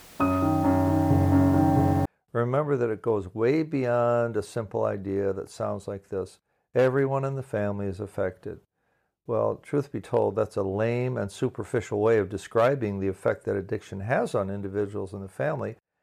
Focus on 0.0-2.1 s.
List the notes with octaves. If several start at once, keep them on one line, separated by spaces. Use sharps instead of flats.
F#2 D#6
D#3
F#2
D#3
F#1
F#2
D#3
F#1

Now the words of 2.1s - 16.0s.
Remember that it goes way beyond a simple idea that sounds like this everyone in the family is affected. Well, truth be told, that's a lame and superficial way of describing the effect that addiction has on individuals and the family